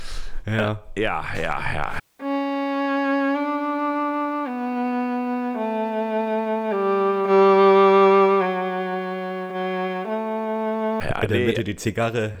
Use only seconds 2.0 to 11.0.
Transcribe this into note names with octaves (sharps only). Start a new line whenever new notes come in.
C#4
D4
B3
A3
G3
G3
F#3
F#3
A3